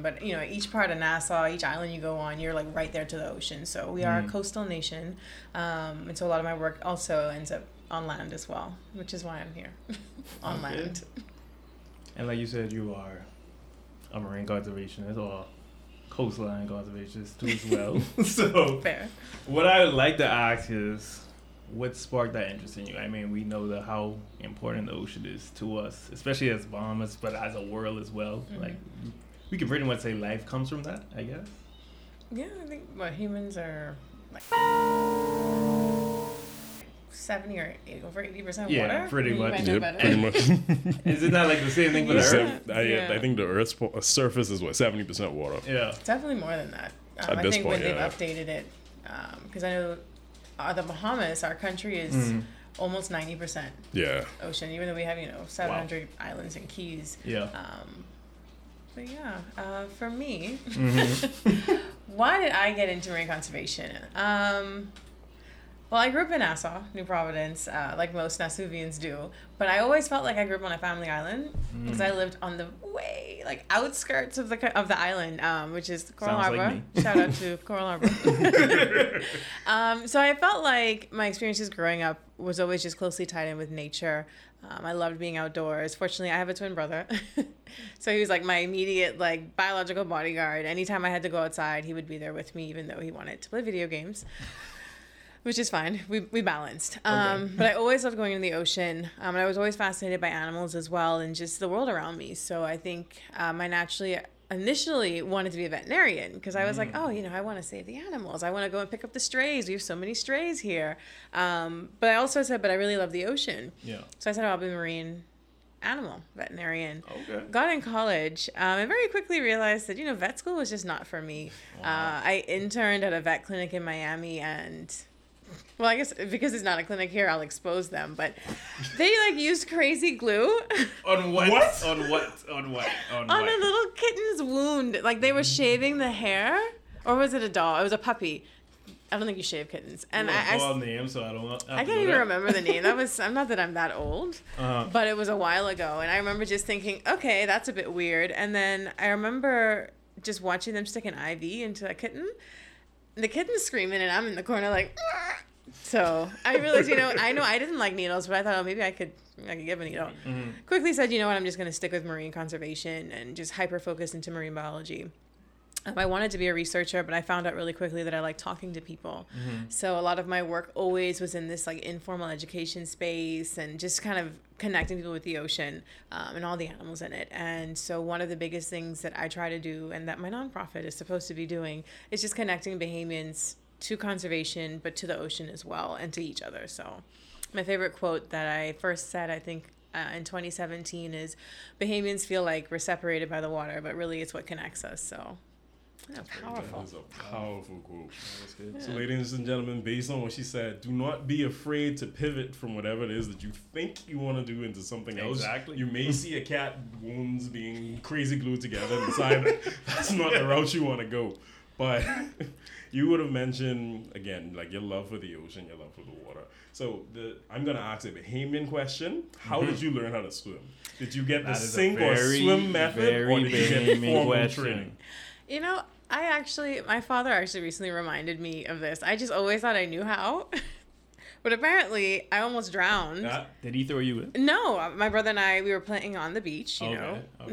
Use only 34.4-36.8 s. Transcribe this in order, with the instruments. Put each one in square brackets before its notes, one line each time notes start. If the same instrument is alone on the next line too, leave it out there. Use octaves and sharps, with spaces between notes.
[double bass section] A1 D3 A3 [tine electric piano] A#4 A#5 B5